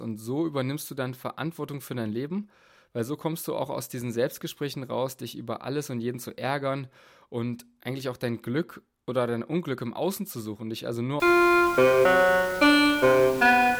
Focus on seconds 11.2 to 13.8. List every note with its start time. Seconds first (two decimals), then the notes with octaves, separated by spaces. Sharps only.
11.22 F4
11.78 C3
12.05 F#3
12.62 D4
13.02 C3
13.42 B3